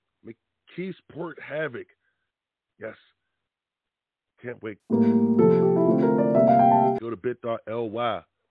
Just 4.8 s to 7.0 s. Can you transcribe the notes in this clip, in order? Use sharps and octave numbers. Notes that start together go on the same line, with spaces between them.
A2 G3 A#3
C3 F3 C4 A4
G4
E4
D3 A3 C4 F4
A#4
D5
C3 G3 A#3 E5
F5
G5
A5
G3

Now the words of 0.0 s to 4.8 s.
McKeesport Havoc. Yes. Can't wait.